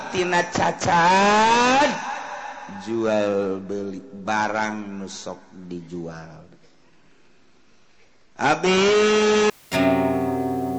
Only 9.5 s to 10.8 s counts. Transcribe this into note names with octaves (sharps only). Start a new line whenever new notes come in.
F#2 C3 F#3 F5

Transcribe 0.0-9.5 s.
tina cacat. Jual beli barang nusok dijual. Abi